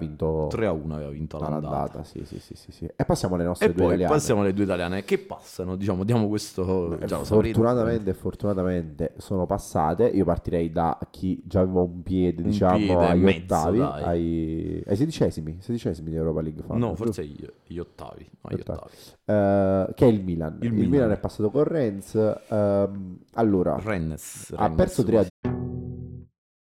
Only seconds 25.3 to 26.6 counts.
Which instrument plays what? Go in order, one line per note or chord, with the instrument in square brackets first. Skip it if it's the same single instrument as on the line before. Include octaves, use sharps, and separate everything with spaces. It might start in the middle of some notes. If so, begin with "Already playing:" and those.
[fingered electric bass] F1 B2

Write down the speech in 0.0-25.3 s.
vinto 3 a 1 aveva vinto l'andata. all'andata sì, sì, sì, sì, sì. e passiamo alle nostre E due poi italiane passiamo alle due italiane che passano, diciamo, diamo questo già lo saprete. fortunatamente fortunatamente sono passate io partirei da chi già aveva un piede Un diciamo piede agli mezzo, ottavi ai, ai sedicesimi sedicesimi di Europa League fanno, No, forse gli, gli ottavi, no, gli Ottavi. ottavi. Eh, che è il Milan Il il, Milan. Milan. è passato con Rennes ehm, allora Rennes, ha Rennes, perso 3 a sì.